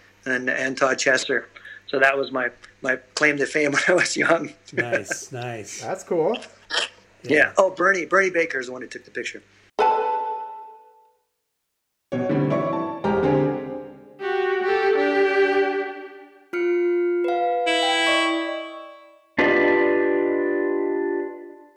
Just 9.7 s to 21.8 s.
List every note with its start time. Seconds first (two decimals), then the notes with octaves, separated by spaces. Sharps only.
9.79 A4 B4 A5
12.12 B2 C#5
12.29 D3 G3 A3 C4
12.50 E3 E4 C#5 D5 C#6
12.73 A5
13.04 E1 G#3 G4 C5 A#5 F6
13.23 D3 C4 D4 G4 G#4 C5
14.21 F#4 G4
14.62 G4 A4
14.97 D4 G4
16.53 F4 F6 C#7
17.24 B4 F5
17.67 E4
17.83 G5
18.07 D5 D#5 C#6
19.39 D4 F4 G4 B4 D5 D#5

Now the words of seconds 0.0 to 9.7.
and and Todd Chesser. So that was my my claim to fame when I was young. Nice, nice. That's cool. Yeah. Oh, Bernie Bernie Baker is the one who took the picture.